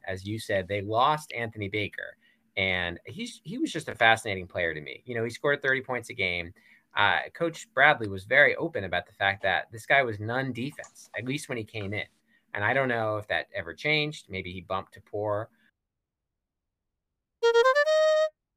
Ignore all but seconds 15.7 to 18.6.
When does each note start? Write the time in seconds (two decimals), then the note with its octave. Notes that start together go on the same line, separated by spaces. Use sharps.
17.43 A#4
17.53 A#4
17.64 C5
17.75 D5
17.85 D#5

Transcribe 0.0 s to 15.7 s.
As you said, they lost Anthony Baker, and he's he was just a fascinating player to me. You know, he scored 30 points a game. Uh, Coach Bradley was very open about the fact that this guy was none defense, at least when he came in. And I don't know if that ever changed. Maybe he bumped to poor.